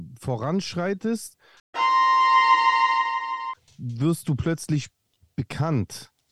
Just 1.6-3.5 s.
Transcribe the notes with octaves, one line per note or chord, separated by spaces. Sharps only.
A#5 C6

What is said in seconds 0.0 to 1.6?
voranschreitest,